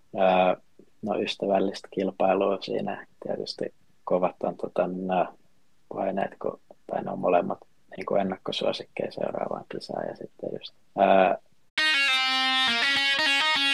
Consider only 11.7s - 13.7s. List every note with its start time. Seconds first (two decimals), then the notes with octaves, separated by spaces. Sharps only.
11.79 D#4
11.94 C#4
12.08 C4
12.68 A#3
12.82 C#4
12.97 C#4
13.19 D#4
13.26 C#4
13.40 D#4
13.56 C#4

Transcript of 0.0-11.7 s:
ää, no, ystävällistä kilpailua siinä. Tietysti kovat on tota, nämä paineet, kun, tai ne on molemmat niin kuin ennakkosuosikkeja seuraavaan kisaan. Ja sitten just ää,